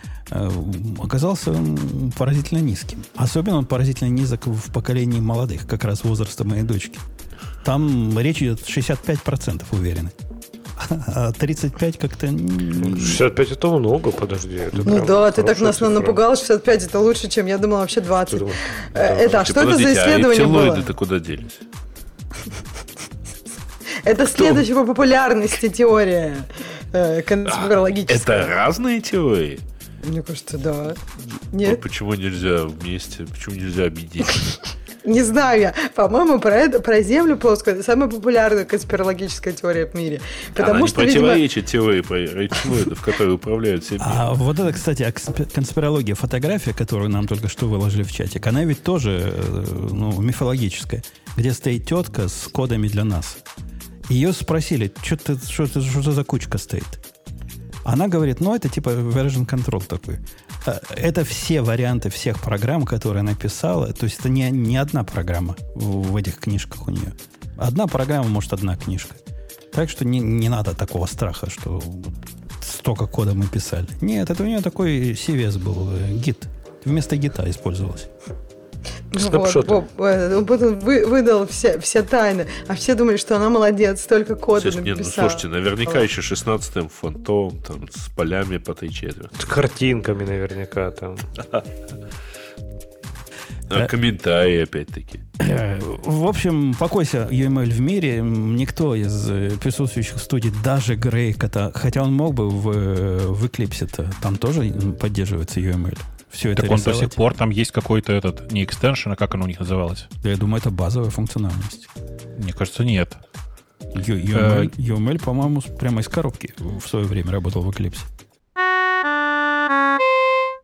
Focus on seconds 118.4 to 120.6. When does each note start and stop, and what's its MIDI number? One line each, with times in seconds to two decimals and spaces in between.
118.57 119.03 66
119.04 119.67 62
119.69 119.98 61
119.99 120.53 72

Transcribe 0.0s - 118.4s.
э, оказался поразительно низким. Особенно он поразительно низок в поколении молодых, как раз возраста моей дочки. Там речь идет 65% уверены. А 35 как-то... 65 это много, подожди. Это ну да, ты так нас цифра. напугал, 65 это лучше, чем я думала вообще 20. Думаешь, э, это, а что это за исследование а было? ты куда делись? Это следующая по популярности теория э, конспирологическая. Это разные теории? Мне кажется, да. Нет? Почему нельзя вместе, почему нельзя объединить? Не знаю я. По-моему, про это, про Землю плоскую, это самая популярная конспирологическая теория в мире. Потому Она что, не противоречит видимо... теории про рейчмоидов, которые управляют всем А вот это, кстати, конспирология, фотография, которую нам только что выложили в чатик, она ведь тоже э, ну, мифологическая, где стоит тетка с кодами для нас. Ее спросили, что, что, ты, что за кучка стоит? Она говорит, ну, это типа version control такой. Э, это все варианты всех программ, которые она писала. То есть это не, не одна программа в, этих книжках у нее. Одна программа, может, одна книжка. Так что не, не надо такого страха, что столько кода мы писали. Нет, это у нее такой CVS был, э, гид. Вместо гита использовалось. Вот, Боб, э, он вы, выдал все, все тайны, а все думали, что она молодец, столько кода Слушай, написала. Нет, ну, слушайте, наверняка еще 16-м фантом, там, с полями по три четверти. С картинками наверняка там. А комментарии, опять-таки. Э, в общем, покойся UML в мире. Никто из э, присутствующих студий, даже Грейк, хотя он мог бы в, в Eclipse, там тоже поддерживается UML все это Так он до сих пор там есть какой-то этот, не экстеншн, а как оно у них называлось? Да я думаю, это базовая функциональность. Мне кажется, нет. UML, UML по-моему, прямо из коробки в свое время работал в Eclipse.